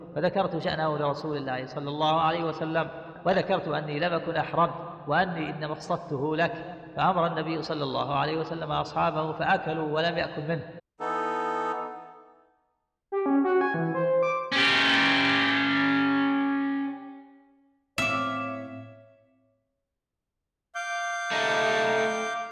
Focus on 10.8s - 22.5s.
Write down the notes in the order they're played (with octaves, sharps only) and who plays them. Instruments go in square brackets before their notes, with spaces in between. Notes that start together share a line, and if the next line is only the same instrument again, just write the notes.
[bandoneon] E3 B3 D#4 A4
[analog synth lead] G4
C#4
F#4
G#5
E3
C5
D6
[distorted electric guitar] C#4 G4
[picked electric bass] A2 C4 [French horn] C#5 [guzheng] E5 [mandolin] F5 D6
[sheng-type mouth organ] F5 D6 G6
[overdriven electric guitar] A3 D#4